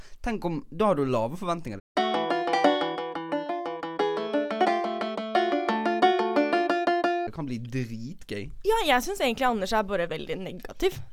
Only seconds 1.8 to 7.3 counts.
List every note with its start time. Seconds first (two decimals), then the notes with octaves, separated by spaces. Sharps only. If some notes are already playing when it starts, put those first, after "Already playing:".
1.97 A3 F#4
2.14 E3
2.30 F4
2.47 E3
2.53 G4
2.64 D4 F#4
2.81 E3
2.98 E3
3.15 E3
3.32 D4
3.49 F4
3.66 E3
3.83 E3
3.99 E3 G#4
4.17 A3
4.33 D4
4.50 A3
4.61 F#4
4.67 F4 G4
4.84 A3
5.01 A3
5.17 A3
5.35 F4 F#4
5.52 D4
5.69 A3
5.85 F4
6.02 F4 F#4
6.19 A3
6.36 D4
6.53 F4
6.69 F4
6.87 F4
7.04 F4